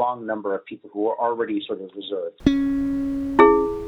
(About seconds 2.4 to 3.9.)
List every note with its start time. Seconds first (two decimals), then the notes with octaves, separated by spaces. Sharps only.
2.46 C#4
3.39 E4 G#4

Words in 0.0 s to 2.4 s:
long number of people who are already sort of reserved